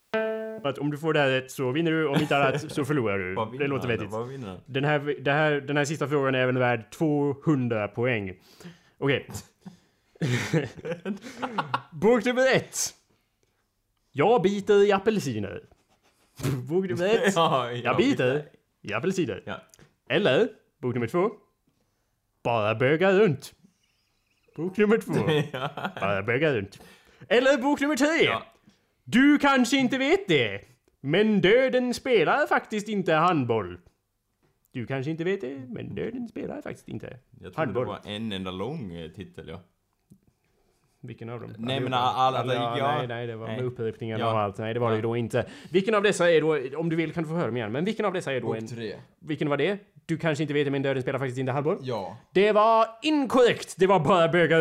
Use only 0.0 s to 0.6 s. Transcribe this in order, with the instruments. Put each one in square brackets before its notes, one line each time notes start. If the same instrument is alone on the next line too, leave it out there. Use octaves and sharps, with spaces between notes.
[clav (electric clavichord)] A3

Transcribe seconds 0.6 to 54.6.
att om du får det här rätt så vinner du, om inte annat så förlorar du. Det låter vettigt. Den här, det här, den här sista frågan är även värd 200 poäng. Okej. Bok nummer ett. Jag biter i apelsiner. Bok nummer ett. Ja, Jag biter i apelsiner. Ja. Eller, bok nummer två. Bara böga runt. Bok nummer två. Bara böga runt. Eller bok nummer tre. Ja. Du kanske inte vet det. Men döden spelar faktiskt inte handboll. Du kanske inte vet det, men döden spelar faktiskt inte Jag trodde det handboll. var en enda lång eh, titel, ja. Vilken av dem? Nej, men alla- alla- ja, ja. Nej, nej, det var Nej. med upprepningarna Ja. och allt. Nej, det var det Ja. ju då inte. Vilken av dessa är då, om du vill kan du få höra dem igen, men vilken av dessa är då Bok en... tre. Vilken var det? Du kanske inte vet det, men döden spelar faktiskt inte handboll? Ja. Det var inkorrekt! Det var bara bögar